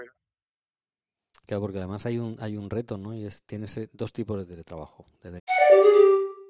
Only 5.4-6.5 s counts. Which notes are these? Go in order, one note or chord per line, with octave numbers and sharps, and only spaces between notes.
F#5
D5
G4
G#4
G4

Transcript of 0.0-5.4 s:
verás. Claro, porque además hay un, hay un reto, ¿no? Y es, tienes dos tipos de teletrabajo, desde